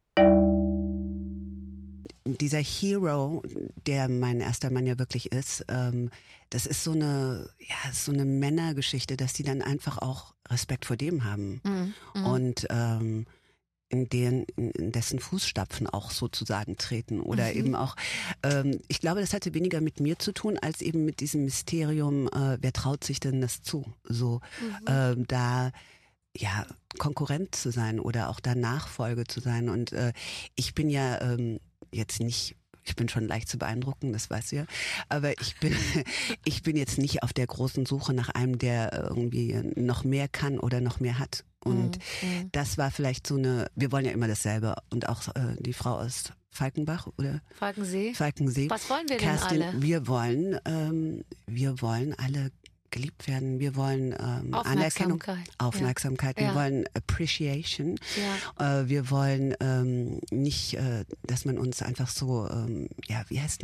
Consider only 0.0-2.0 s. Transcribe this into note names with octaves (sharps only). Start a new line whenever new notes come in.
D#2 G3 E4 D5 E5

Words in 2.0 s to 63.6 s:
dieser Hero, der mein erster Mann ja wirklich ist, ähm, das ist so eine, ja, so eine Männergeschichte, dass die dann einfach auch Respekt vor dem haben und ähm, in, den, in dessen Fußstapfen auch sozusagen treten oder eben auch, ähm, ich glaube, das hatte weniger mit mir zu tun, als eben mit diesem Mysterium, äh, wer traut sich denn das zu? So, ähm, da ja, Konkurrent zu sein oder auch da Nachfolge zu sein. Und äh, ich bin ja ähm, jetzt nicht, ich bin schon leicht zu beeindrucken, das weißt du ja, aber ich bin, ich bin jetzt nicht auf der großen Suche nach einem, der irgendwie noch mehr kann oder noch mehr hat. Und das war vielleicht so eine, wir wollen ja immer dasselbe und auch äh, die Frau aus Falkenbach oder Falkensee? Falkensee. Was wollen wir denn Kerstin, alle? Wir wollen, ähm, wir wollen alle geliebt werden. Wir wollen ähm, Anerkennung, Aufmerksamkeit. Aufmerksamkeit. Wir Ja. wollen Appreciation. Äh, wir wollen ähm, nicht, äh, dass man uns einfach so, ähm, ja, wie heißt